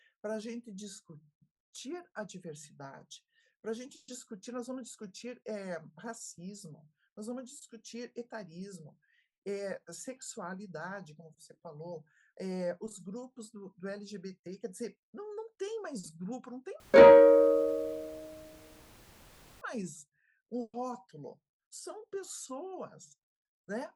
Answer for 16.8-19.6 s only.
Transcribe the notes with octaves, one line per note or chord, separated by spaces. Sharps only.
D#4 A#4 C#5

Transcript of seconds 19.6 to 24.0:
mais um rótulo, são pessoas, né?